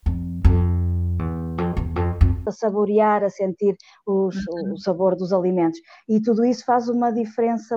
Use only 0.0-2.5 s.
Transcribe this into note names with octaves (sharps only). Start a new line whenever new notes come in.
F2
F2
E2
F2
E2
F2
F2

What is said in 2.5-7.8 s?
a saborear, a sentir os, uhum. o sabor dos alimentos. E tudo isso faz uma diferença